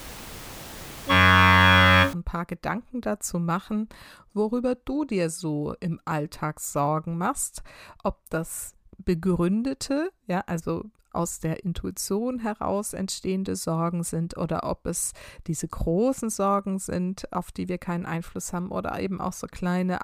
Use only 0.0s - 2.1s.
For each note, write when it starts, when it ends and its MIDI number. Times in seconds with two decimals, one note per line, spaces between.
1.09 2.02 42
1.09 2.02 54
1.09 2.02 85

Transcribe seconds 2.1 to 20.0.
ein paar Gedanken dazu machen, worüber du dir so im Alltag Sorgen machst, ob das begründete, ja, also aus der Intuition heraus entstehende Sorgen sind oder ob es diese großen Sorgen sind, auf die wir keinen Einfluss haben oder eben auch so kleine